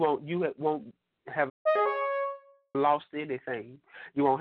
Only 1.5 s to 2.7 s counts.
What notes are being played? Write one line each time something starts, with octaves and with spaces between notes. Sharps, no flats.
D#5
G#4
C#5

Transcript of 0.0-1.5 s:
won't you won't have